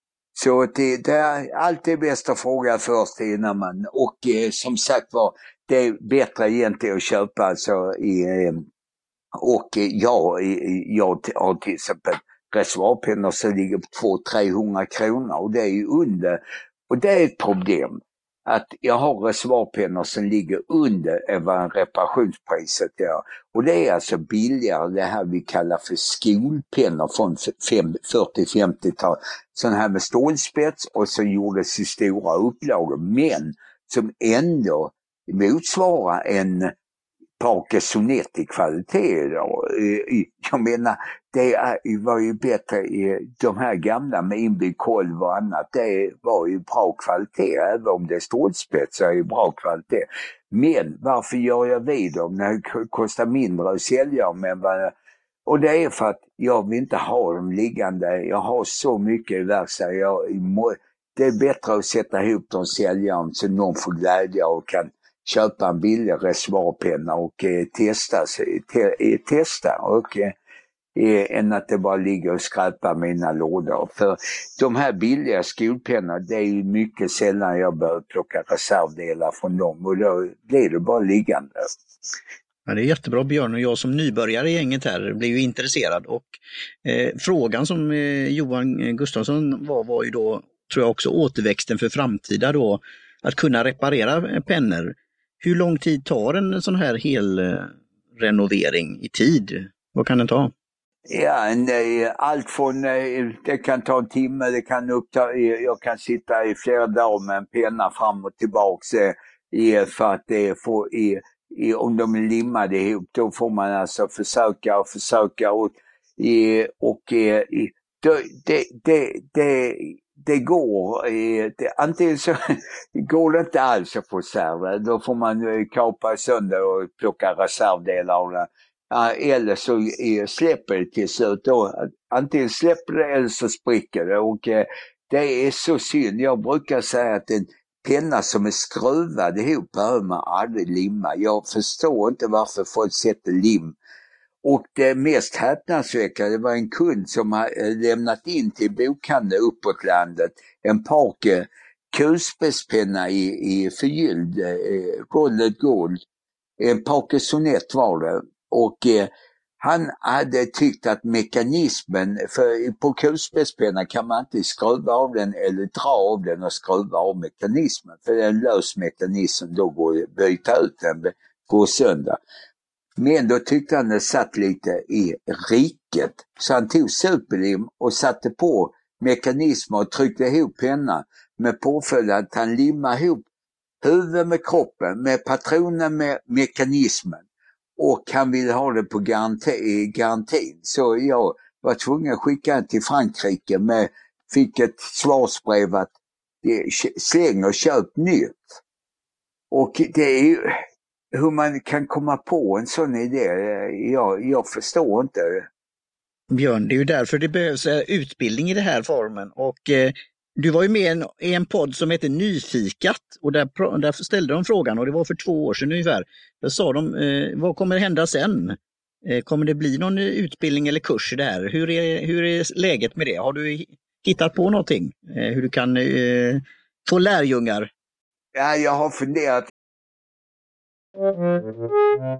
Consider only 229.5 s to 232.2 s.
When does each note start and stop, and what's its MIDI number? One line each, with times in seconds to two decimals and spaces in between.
230.97 231.09 55
231.15 231.36 53
231.37 231.50 45
231.55 231.65 46
231.71 231.93 68
231.94 232.13 48